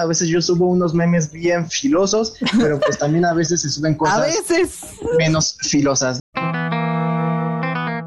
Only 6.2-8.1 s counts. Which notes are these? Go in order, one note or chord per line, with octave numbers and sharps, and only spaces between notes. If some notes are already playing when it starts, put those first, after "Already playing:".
E3 C4
B3
A#3
C4
B3
A#3